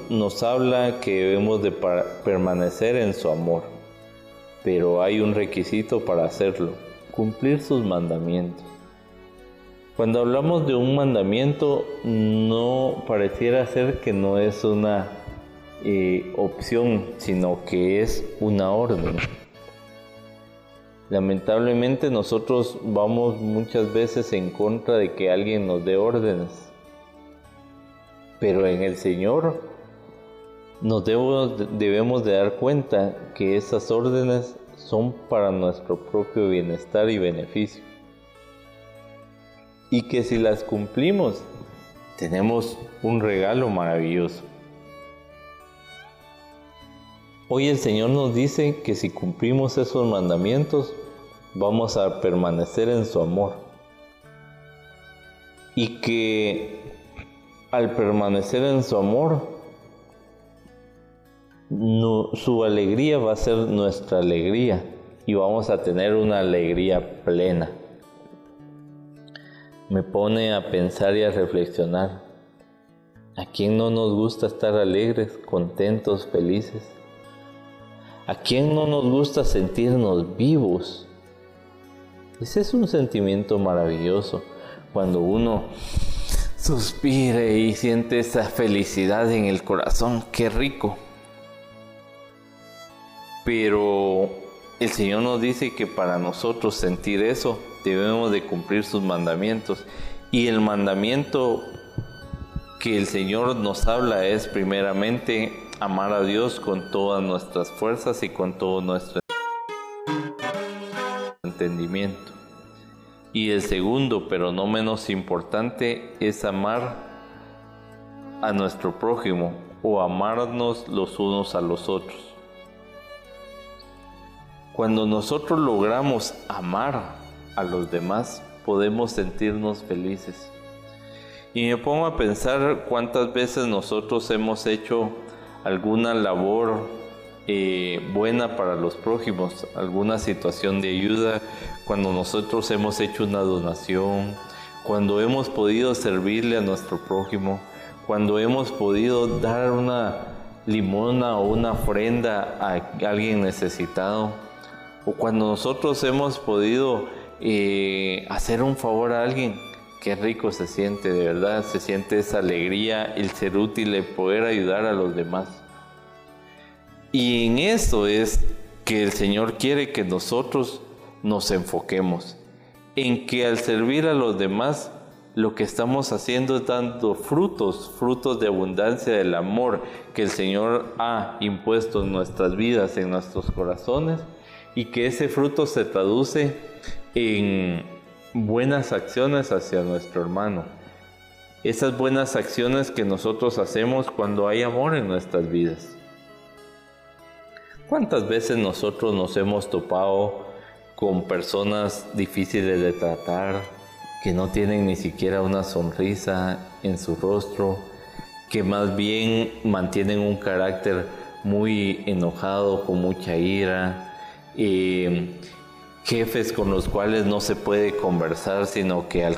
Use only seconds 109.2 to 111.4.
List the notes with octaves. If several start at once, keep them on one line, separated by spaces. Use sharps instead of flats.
A#4
G#4
C#3
A#2 D5
G3
G3 B3